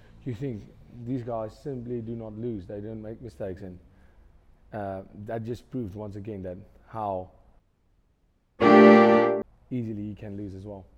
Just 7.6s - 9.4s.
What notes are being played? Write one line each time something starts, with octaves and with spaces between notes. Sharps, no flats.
A#2 A3 D4 G4